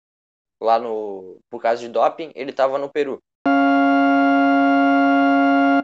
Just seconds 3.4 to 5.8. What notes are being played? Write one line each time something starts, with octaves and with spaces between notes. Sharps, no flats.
C#4 F5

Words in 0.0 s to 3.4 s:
lá no, por causa de doping, ele tava no Peru,